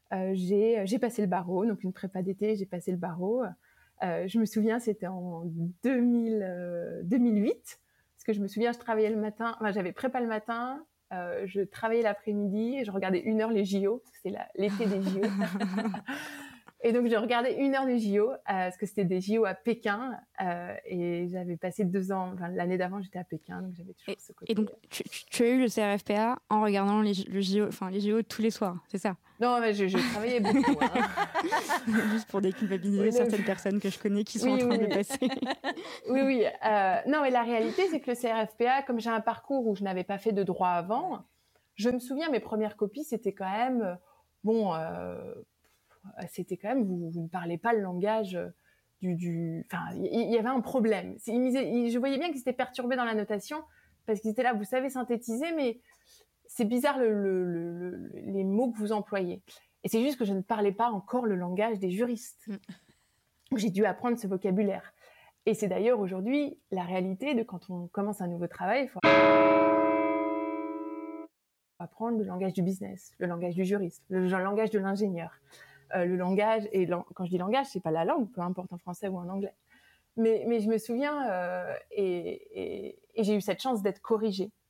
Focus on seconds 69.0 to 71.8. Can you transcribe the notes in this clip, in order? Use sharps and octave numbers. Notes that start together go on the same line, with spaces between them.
D#4 E4 G#4 C#5